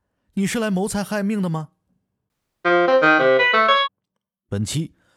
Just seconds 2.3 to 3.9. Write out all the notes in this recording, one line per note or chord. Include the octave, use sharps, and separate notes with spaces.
F3
C4
D#3
C3
B4
A3
C#5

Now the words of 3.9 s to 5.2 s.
本期，